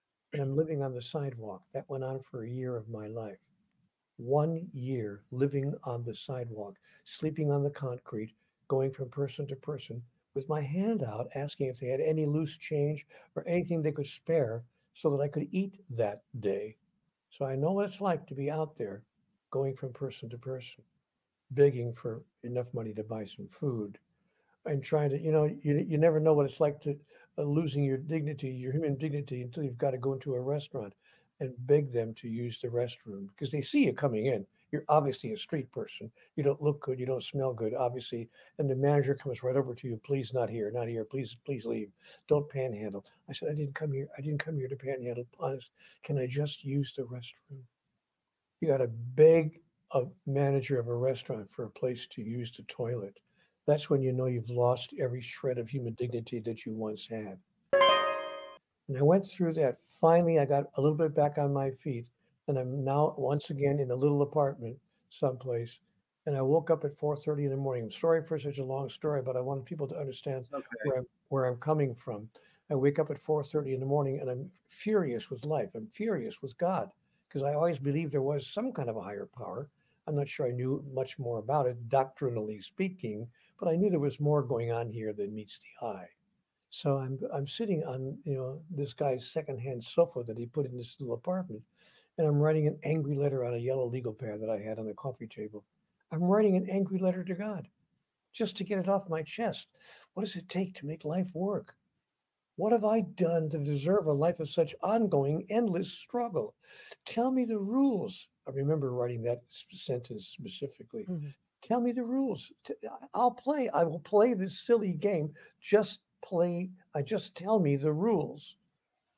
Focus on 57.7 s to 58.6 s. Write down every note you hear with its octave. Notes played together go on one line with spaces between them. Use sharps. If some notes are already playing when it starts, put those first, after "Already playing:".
C#5
C6
D#5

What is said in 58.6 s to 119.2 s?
And I went through that. Finally, I got a little bit back on my feet. And I'm now once again in a little apartment someplace. And I woke up at 4:30 in the morning. I'm sorry for such a long story, but I wanted people to understand okay. where, I'm, where I'm coming from. I wake up at 4:30 in the morning and I'm furious with life. I'm furious with God because I always believed there was some kind of a higher power. I'm not sure I knew much more about it, doctrinally speaking, but I knew there was more going on here than meets the eye. So I'm I'm sitting on you know this guy's secondhand sofa that he put in this little apartment, and I'm writing an angry letter on a yellow legal pad that I had on the coffee table. I'm writing an angry letter to God, just to get it off my chest. What does it take to make life work? What have I done to deserve a life of such ongoing, endless struggle? Tell me the rules. I remember writing that sentence specifically. Mm-hmm. Tell me the rules. I'll play. I will play this silly game. Just play, I just tell me the rules